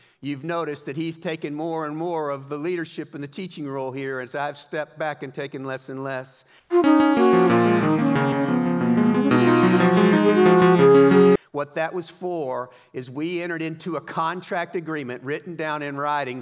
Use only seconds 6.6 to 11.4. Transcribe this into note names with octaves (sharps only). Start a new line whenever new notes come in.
F4
C#4 D#4
C#4
A#3 F#4
F3
A#2 F4
G#3
D#3 D#4
A#3 C#4
C#3
C#3
F3 B3
F3
B2 A#3
G#3
G#3 B3
C#4
B2 D#4
F4
D#4
F#3
F4
F3 F#4
G#3
D#4
G#4
G#3
F#4
F3
F3
C#3 G#4
C#4
F#3 G#4